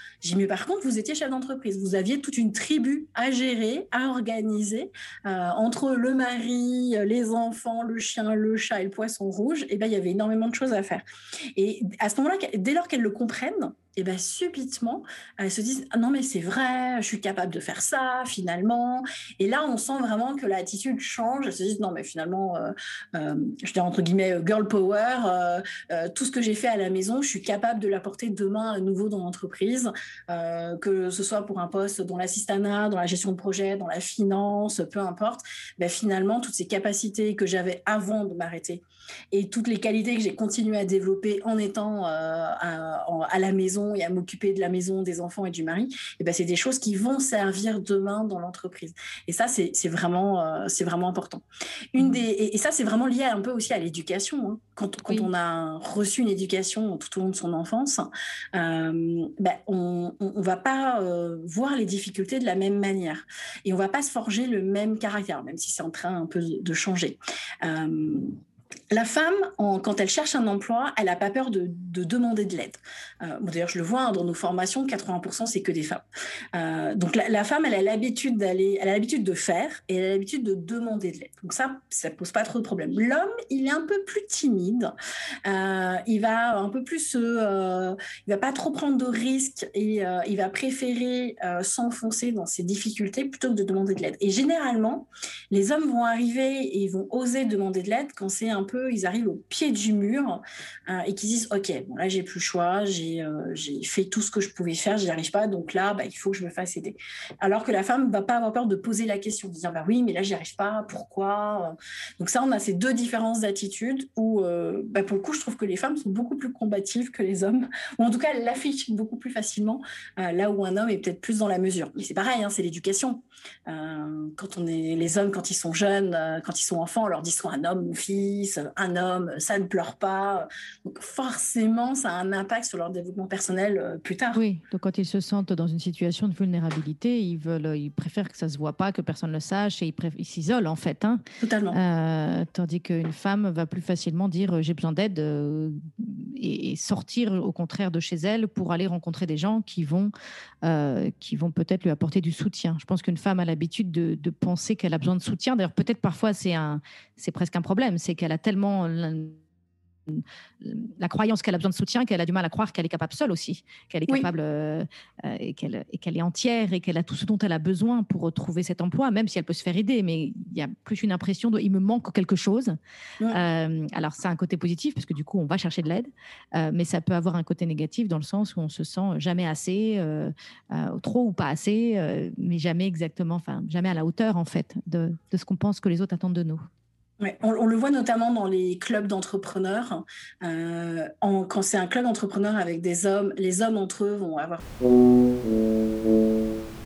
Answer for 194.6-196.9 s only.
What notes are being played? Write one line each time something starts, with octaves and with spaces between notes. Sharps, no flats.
B2
A2
A2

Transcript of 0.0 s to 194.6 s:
J'ai mais par contre, vous étiez chef d'entreprise. Vous aviez toute une tribu à gérer, à organiser, entre le mari, les enfants, le chien, le chat et le poisson rouge. Et ben, il y avait énormément de choses à faire. Et à ce moment-là, dès lors qu'elles le comprennent, et ben subitement, elles se disent ah non mais c'est vrai, je suis capable de faire ça finalement. Et là, on sent vraiment que l'attitude change. Elles se disent non mais finalement, euh, euh, je dis entre guillemets euh, girl power, tout ce que j'ai fait à la maison, je suis capable de l'apporter demain à nouveau dans l'entreprise, que ce soit pour un poste dans l'assistanat, dans la gestion de projet, dans la finance, peu importe. Ben finalement, toutes ces capacités que j'avais avant de m'arrêter et toutes les qualités que j'ai continué à développer en étant à la maison et à m'occuper de la maison, des enfants et du mari, et eh ben c'est des choses qui vont servir demain dans l'entreprise. Et ça, c'est vraiment, euh, c'est vraiment important. Une mmh. des, et, ça, c'est vraiment lié un peu aussi à l'éducation. Hein. Quand, quand on a reçu une éducation tout au long de son enfance, euh, ben on, on, va pas euh, voir les difficultés de la même manière et on va pas se forger le même caractère, même si c'est en train un peu de changer. Euh, la femme, quand elle cherche un emploi, elle n'a pas peur de, demander de l'aide. Euh, D'ailleurs, je le vois hein, dans nos formations, 80% c'est que des femmes. Euh, donc la, femme, elle a l'habitude d'aller, elle a l'habitude de faire et elle a l'habitude de demander de l'aide. Donc ça, ça pose pas trop de problème. L'homme, il est un peu plus timide. Euh, il va un peu plus, il va pas trop prendre de risques et il va préférer s'enfoncer dans ses difficultés plutôt que de demander de l'aide. Et généralement, les hommes vont arriver et vont oser demander de l'aide quand c'est un peu, ils arrivent au pied du mur euh, et qu'ils disent, OK, bon, là, j'ai plus le choix, euh, j'ai fait tout ce que je pouvais faire, j'y arrive pas, donc là, bah, il faut que je me fasse aider. Alors que la femme va pas avoir peur de poser la question, de dire, bah oui, mais là, j'y arrive pas, pourquoi Donc ça, on a ces deux différences d'attitude où, euh, bah, pour le coup, je trouve que les femmes sont beaucoup plus combatives que les hommes, ou en tout cas, elles l'affichent beaucoup plus facilement, là où un homme est peut-être plus dans la mesure. Mais c'est pareil, hein, c'est l'éducation. quand on est les hommes, quand ils sont jeunes, quand ils sont enfants, on leur dit soit un homme ou fils, un homme, ça ne pleure pas. Donc forcément, ça a un impact sur leur développement personnel euh, plus tard. Oui, donc quand ils se sentent dans une situation de vulnérabilité, ils veulent, ils préfèrent que ça se voit pas, que personne ne le sache, et ils s'isolent en fait. Hein. Totalement. Euh, tandis qu'une femme va plus facilement dire j'ai besoin d'aide et, sortir au contraire de chez elle pour aller rencontrer des gens qui vont, qui vont peut-être lui apporter du soutien. Je pense qu'une femme a l'habitude de, de penser qu'elle a besoin de soutien. D'ailleurs, peut-être parfois c'est un, c'est presque un problème, c'est qu'elle a tellement la croyance qu'elle a besoin de soutien, qu'elle a du mal à croire qu'elle est capable seule aussi, qu'elle est capable euh, euh, et qu'elle est entière et qu'elle a tout ce dont elle a besoin pour retrouver cet emploi, même si elle peut se faire aider. Mais il y a plus une impression de il me manque quelque chose. Euh, alors c'est un côté positif parce que du coup on va chercher de l'aide, mais ça peut avoir un côté négatif dans le sens où on se sent jamais assez, trop ou pas assez, mais jamais exactement, enfin jamais à la hauteur en fait de ce qu'on pense que les autres attendent de nous. Ouais, on, le voit notamment dans les clubs d'entrepreneurs. Euh, quand c'est un club d'entrepreneurs avec des hommes, les hommes entre eux vont avoir